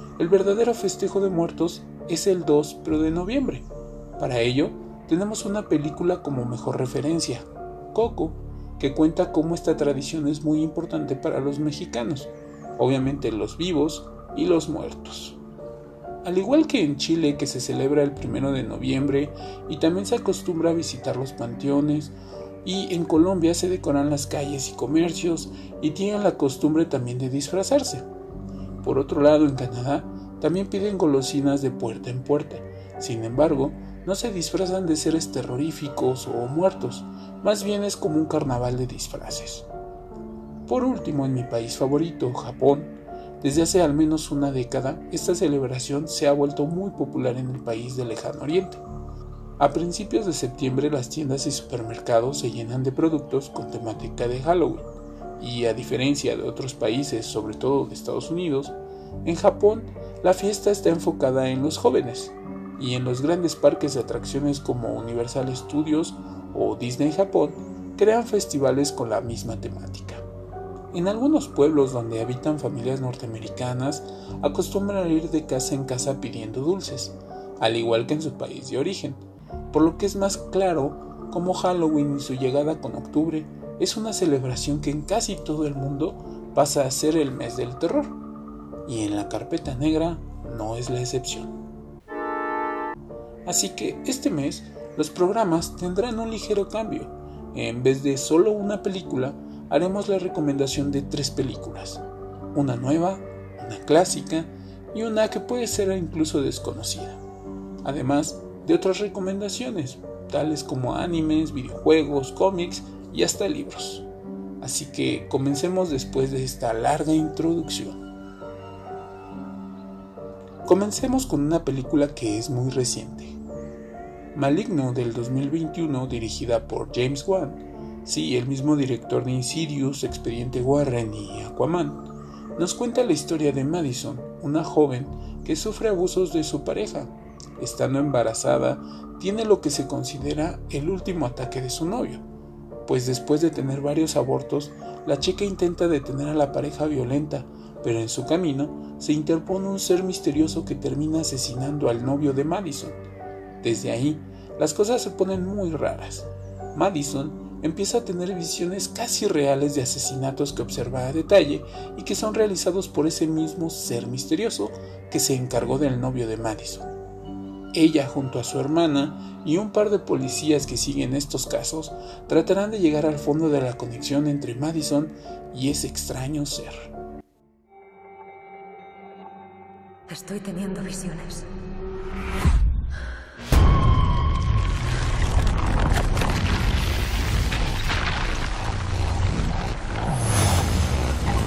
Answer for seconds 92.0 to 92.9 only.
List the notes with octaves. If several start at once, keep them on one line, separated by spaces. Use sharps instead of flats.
G#3 A#3 D4 F4 G4 A4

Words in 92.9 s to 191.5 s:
Así que este mes los programas tendrán un ligero cambio. En vez de solo una película, haremos la recomendación de tres películas. Una nueva, una clásica y una que puede ser incluso desconocida. Además de otras recomendaciones, tales como animes, videojuegos, cómics y hasta libros. Así que comencemos después de esta larga introducción. Comencemos con una película que es muy reciente. Maligno del 2021 dirigida por James Wan, sí, el mismo director de Insidious, Expediente Warren y Aquaman, nos cuenta la historia de Madison, una joven que sufre abusos de su pareja. Estando embarazada, tiene lo que se considera el último ataque de su novio, pues después de tener varios abortos, la chica intenta detener a la pareja violenta, pero en su camino se interpone un ser misterioso que termina asesinando al novio de Madison. Desde ahí, las cosas se ponen muy raras. Madison empieza a tener visiones casi reales de asesinatos que observa a detalle y que son realizados por ese mismo ser misterioso que se encargó del novio de Madison. Ella junto a su hermana y un par de policías que siguen estos casos tratarán de llegar al fondo de la conexión entre Madison y ese extraño ser. Estoy teniendo visiones.